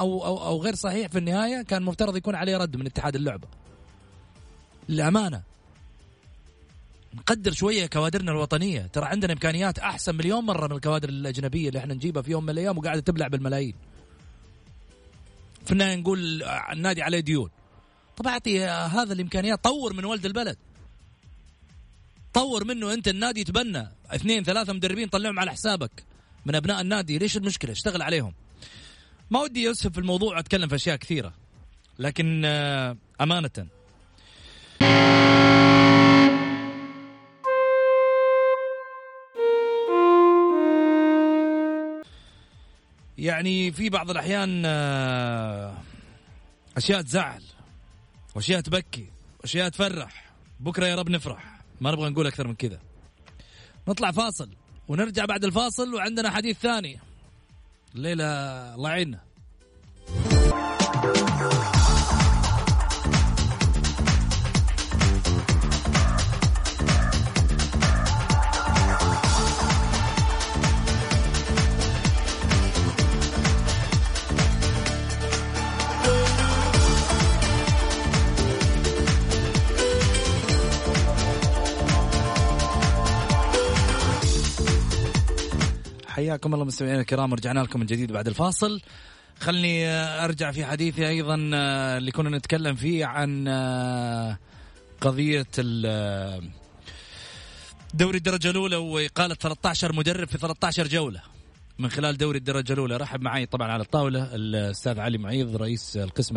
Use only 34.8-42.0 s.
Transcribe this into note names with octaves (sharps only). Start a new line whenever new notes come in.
C#4 G4
C5
A#4
F4
D#4